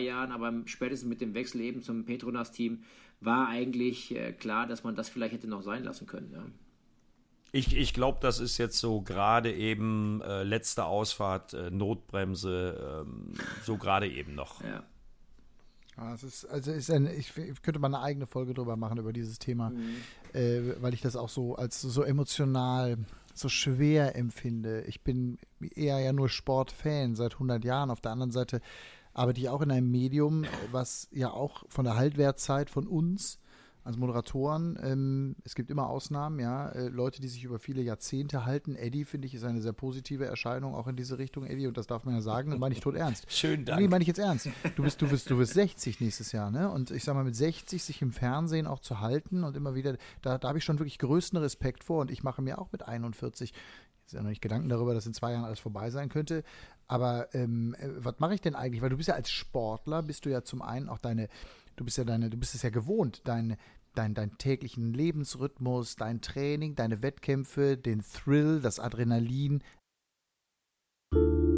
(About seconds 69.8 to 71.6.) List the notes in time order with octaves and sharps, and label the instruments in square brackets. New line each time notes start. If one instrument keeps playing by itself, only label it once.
[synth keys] D#2 A4 [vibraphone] D4 E4 F4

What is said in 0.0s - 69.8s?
Jahren, aber spätestens mit dem Wechsel eben zum Petronas-Team war eigentlich äh, klar, dass man das vielleicht hätte noch sein lassen können. Ja. Ich, ich glaube, das ist jetzt so gerade eben äh, letzte Ausfahrt, äh, Notbremse, ähm, so gerade eben noch. Ja. Ja, es ist, also ist ein, ich, ich, könnte mal eine eigene Folge drüber machen über dieses Thema, mhm. äh, weil ich das auch so als so emotional so schwer empfinde. Ich bin eher ja nur Sportfan seit 100 Jahren. Auf der anderen Seite arbeite ich auch in einem Medium, was ja auch von der Haltwertzeit von uns als Moderatoren, ähm, es gibt immer Ausnahmen, ja, äh, Leute, die sich über viele Jahrzehnte halten. Eddie, finde ich, ist eine sehr positive Erscheinung, auch in diese Richtung, Eddie, und das darf man ja sagen, das meine ich tot ernst. Schön, danke. Nee, meine ich jetzt ernst. Du bist, du bist, du bist 60 nächstes Jahr, ne? Und ich sag mal, mit 60 sich im Fernsehen auch zu halten und immer wieder, da, da habe ich schon wirklich größten Respekt vor und ich mache mir auch mit 41 ist ja noch nicht Gedanken darüber, dass in zwei Jahren alles vorbei sein könnte. Aber ähm, äh, was mache ich denn eigentlich? Weil du bist ja als Sportler, bist du ja zum einen auch deine, du bist ja deine, du bist es ja gewohnt, dein, dein, dein täglichen Lebensrhythmus, dein Training, deine Wettkämpfe, den Thrill, das Adrenalin,